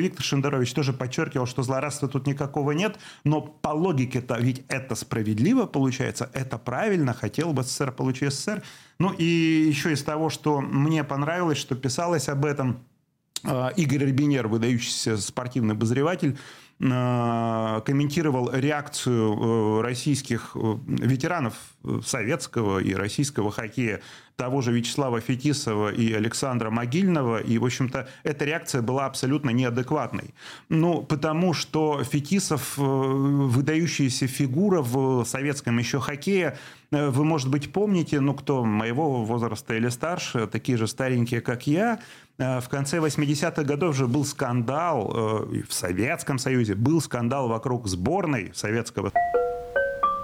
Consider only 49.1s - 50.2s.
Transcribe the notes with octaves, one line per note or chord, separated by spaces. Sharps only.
F5
B4
C#5
D6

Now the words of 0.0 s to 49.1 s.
Виктор Шендерович тоже подчеркивал, что злорадства тут никакого нет, но по логике-то ведь это справедливо получается, это правильно правильно, хотел бы СССР получить СССР. Ну и еще из того, что мне понравилось, что писалось об этом, э, Игорь Рибинер, выдающийся спортивный обозреватель, э, комментировал реакцию э, российских ветеранов советского и российского хоккея того же Вячеслава Фетисова и Александра Могильного, и, в общем-то, эта реакция была абсолютно неадекватной. Ну, потому что Фетисов э, выдающаяся фигура в советском еще хоккее, э, вы, может быть, помните, ну, кто моего возраста или старше, такие же старенькие, как я, э, в конце 80-х годов же был скандал в Советском Союзе, был скандал вокруг сборной Советского